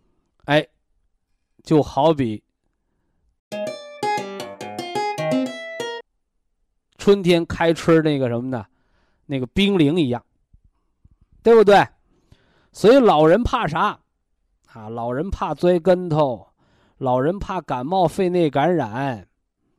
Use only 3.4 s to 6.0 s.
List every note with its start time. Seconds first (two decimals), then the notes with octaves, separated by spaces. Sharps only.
3.52 G#3
3.67 D5
4.03 G#4
4.17 G3
4.40 G2
4.61 G#2
4.78 F4
4.95 G#4
5.18 D#3
5.31 C4
5.46 E5
5.80 A#4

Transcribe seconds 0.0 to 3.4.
哎，就好比